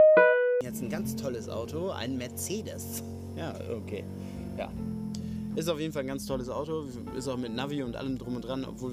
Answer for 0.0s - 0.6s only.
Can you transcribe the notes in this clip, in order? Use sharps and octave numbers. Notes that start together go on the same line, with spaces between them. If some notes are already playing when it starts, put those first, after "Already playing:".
Already playing: D#5
B4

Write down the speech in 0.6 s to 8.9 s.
jetzt ein ganz tolles Auto, ein Mercedes. Ja, okay, ja. Ist auf jeden Fall ein ganz tolles Auto, ist auch mit Navi und allem drum und dran, obwohl